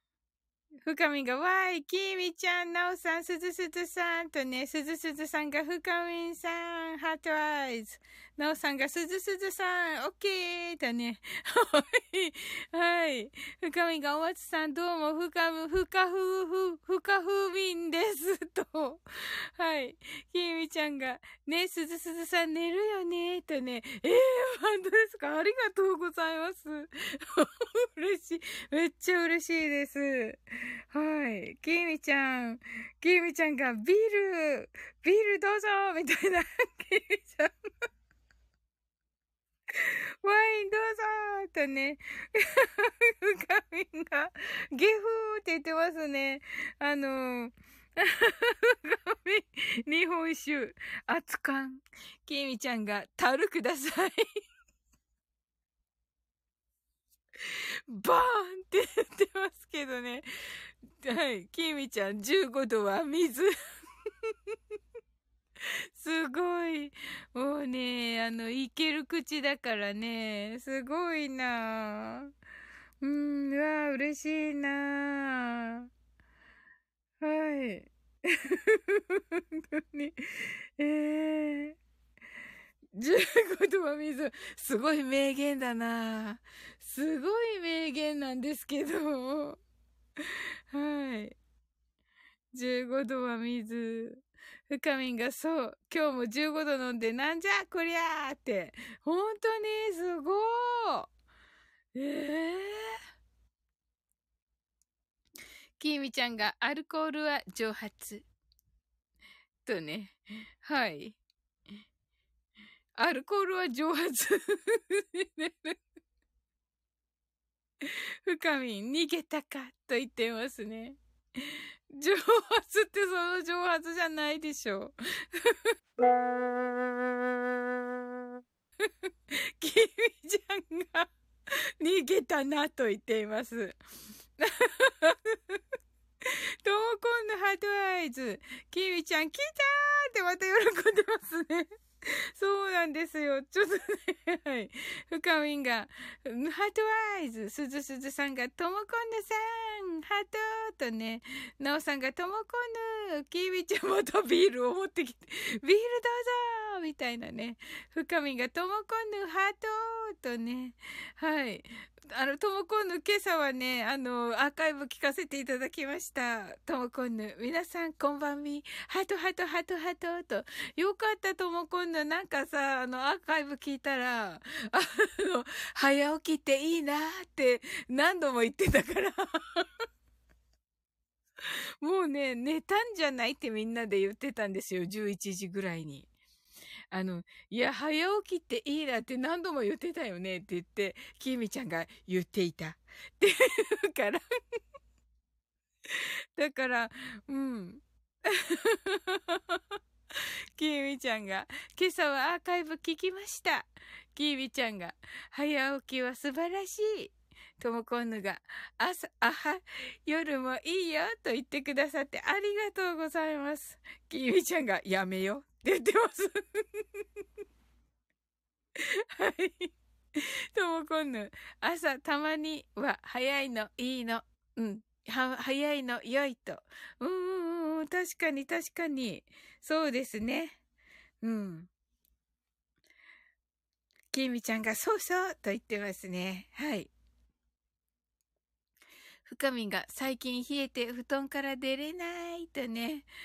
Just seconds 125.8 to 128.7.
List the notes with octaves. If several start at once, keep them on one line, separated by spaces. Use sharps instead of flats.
B3 A#4 B4 F#5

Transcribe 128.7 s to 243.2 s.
キミちゃんが逃げたなと言っています。トーコンのハートアイズ。キミちゃん来たーってまた喜んでますね。そうなんですよ。ちょっとね、はい。深みんが、ハートワイズ、すずすずさんが、ともこんぬさん、ハートとね、なおさんが、ともこんぬ、きびちゃんまたビールを持ってきて、ビールどうぞみたいなね。深みんが、ともこんぬ、ハートとね、はい。あの、ともこんぬ、今朝はね、あの、アーカイブ聞かせていただきました。ともこんぬ、皆さん、こんばんみ、ハート、ハート、ハート、ハート、と。よかった、ともこんぬ、なんかさ、あの、アーカイブ聞いたら、あの、早起きっていいなーって何度も言ってたからもうね、寝たんじゃないってみんなで言ってたんですよ。11時ぐらいに。あの、いや、早起きっていいなって何度も言ってたよねって言って、きみちゃんが言っていた。って言うからだから、うん。きーみちゃんが、今朝はアーカイブ聞きました。きーみちゃんが、早起きは素晴らしい。ともこんぬが、朝、あは、夜もいいよと言ってくださってありがとうございます。きーみちゃんが、やめよって言ってます。はい。ともこんぬ、朝たまには早いのいいの。うん。は、早いの良いと。うーん、確かに確かに。そうですね。うん。きみちゃんがそうそうと言ってますね。はい。深みが最近冷えて布団から出れないとね。